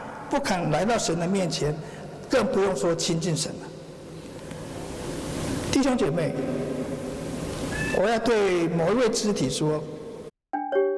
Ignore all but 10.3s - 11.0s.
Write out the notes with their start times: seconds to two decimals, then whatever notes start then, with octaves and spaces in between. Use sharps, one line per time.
10.53 D4 G5
10.72 G4 C#5